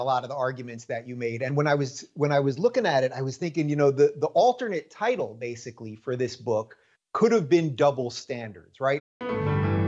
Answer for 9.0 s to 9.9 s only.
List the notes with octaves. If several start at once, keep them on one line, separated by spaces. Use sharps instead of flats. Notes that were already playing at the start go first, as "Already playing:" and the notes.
B3
A1 G2 D3 A3
G3
E3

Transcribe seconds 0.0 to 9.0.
a lot of the arguments that you made. And when I was when I was looking at it, I was thinking, you know, the the alternate title basically for this book could have been double standards, right?